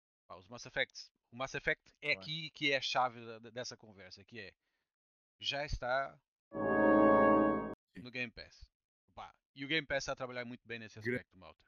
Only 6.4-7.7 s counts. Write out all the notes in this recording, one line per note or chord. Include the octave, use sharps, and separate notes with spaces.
A1 G#2 C3 D#4 C#5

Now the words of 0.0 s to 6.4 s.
Pá, os Mass Effects. O Mass Effect é aqui que é a chave da- dessa conversa, que é já está